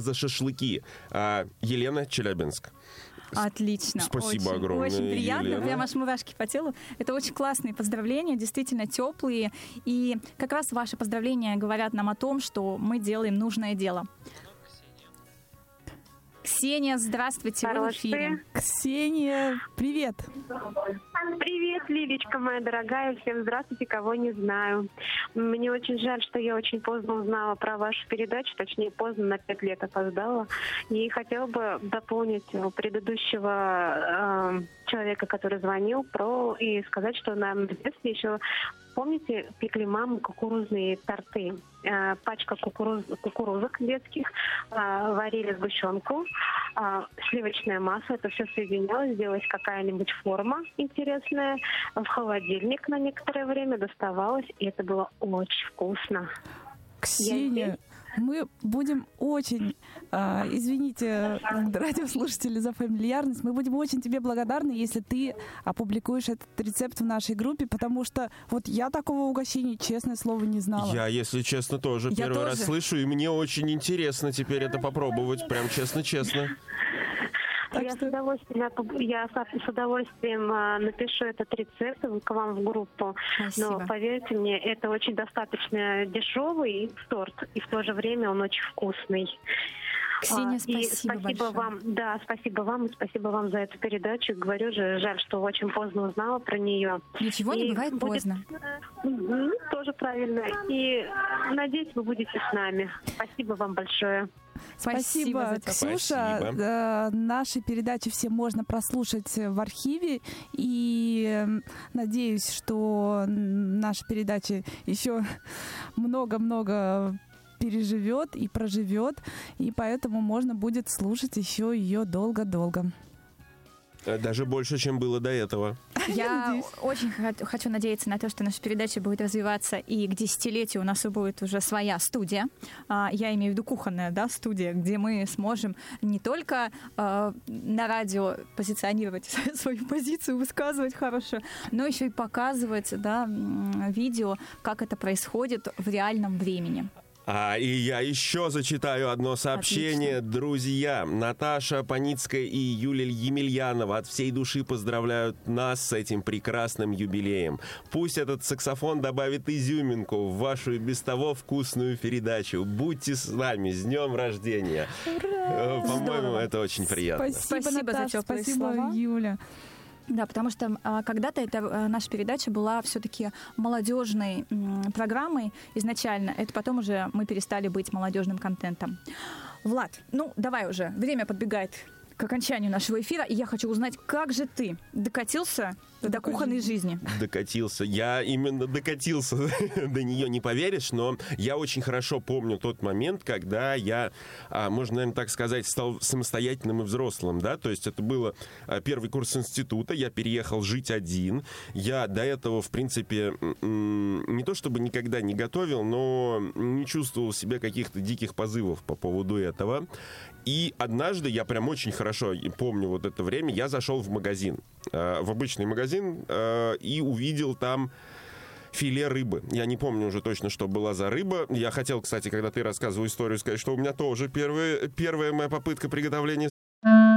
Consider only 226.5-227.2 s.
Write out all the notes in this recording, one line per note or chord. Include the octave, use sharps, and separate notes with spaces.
A3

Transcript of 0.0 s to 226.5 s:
за шашлыки. А, Елена Челябинск. Отлично. Спасибо очень, огромное. Очень приятно, Елена. прям аж мурашки по телу. Это очень классные поздравления, действительно теплые. И как раз ваши поздравления говорят нам о том, что мы делаем нужное дело. Ксения, здравствуйте, вы в эфире. Ксения, привет. Привет, Лилечка моя дорогая. Всем здравствуйте, кого не знаю. Мне очень жаль, что я очень поздно узнала про вашу передачу, точнее, поздно, на пять лет опоздала. И хотела бы дополнить предыдущего э, человека, который звонил, про и сказать, что нам в детстве еще Помните, пекли мамы кукурузные торты? Э, пачка кукуруз, кукурузок детских, э, варили сгущенку, э, сливочное масло, это все соединялось, делалась какая-нибудь форма интересная, в холодильник на некоторое время доставалось, и это было очень вкусно. Ксения, мы будем очень, э, извините, радиослушатели за фамильярность, мы будем очень тебе благодарны, если ты опубликуешь этот рецепт в нашей группе, потому что вот я такого угощения, честное слово, не знала. Я, если честно, тоже я первый тоже. раз слышу, и мне очень интересно теперь это попробовать, прям честно-честно. Так я, что... с удовольствием, я с удовольствием напишу этот рецепт к вам в группу. Спасибо. Но поверьте мне, это очень достаточно дешевый торт, и в то же время он очень вкусный. Ксения, спасибо, и спасибо большое. вам, да, спасибо вам и спасибо вам за эту передачу. Говорю же, жаль, что очень поздно узнала про нее. Ничего и не бывает будет... поздно. Ну, тоже правильно. И надеюсь, вы будете с нами. Спасибо вам большое. Спасибо, Спасибо Ксюша. Спасибо. Э, наши передачи все можно прослушать в архиве. И надеюсь, что наша передача еще много-много переживет и проживет, и поэтому можно будет слушать еще ее долго-долго. Э, даже больше, чем было до этого. Я очень хочу надеяться на то, что наша передача будет развиваться, и к десятилетию у нас будет уже своя студия. А, я имею в виду кухонная да, студия, где мы сможем не только а, на радио позиционировать свою позицию, высказывать хорошо, но еще и показывать да, видео, как это происходит в реальном времени. А, и я еще зачитаю одно сообщение. Отлично. Друзья, Наташа Паницкая и Юлия Емельянова от всей души поздравляют нас с этим прекрасным юбилеем. Пусть этот саксофон добавит изюминку в вашу без того вкусную передачу. Будьте с нами, с днем рождения. Ура! Э, по-моему, это очень приятно. Спасибо, спасибо Наташа, за спасибо, слова. Юля. Да, потому что а, когда-то эта наша передача была все-таки молодежной программой изначально. Это потом уже мы перестали быть молодежным контентом. Влад, ну давай уже, время подбегает к окончанию нашего эфира, и я хочу узнать, как же ты докатился ты до кухонной жизни? Докатился. Я именно докатился. До нее, не поверишь, но я очень хорошо помню тот момент, когда я, а, можно, наверное, так сказать, стал самостоятельным и взрослым, да, то есть это было а, первый курс института, я переехал жить один, я до этого, в принципе, не то чтобы никогда не готовил, но не чувствовал в себе каких-то диких позывов по поводу этого, и однажды, я прям очень хорошо помню вот это время, я зашел в магазин, э, в обычный магазин, э, и увидел там филе рыбы. Я не помню уже точно, что была за рыба. Я хотел, кстати, когда ты рассказывал историю, сказать, что у меня тоже первая, первая моя попытка приготовления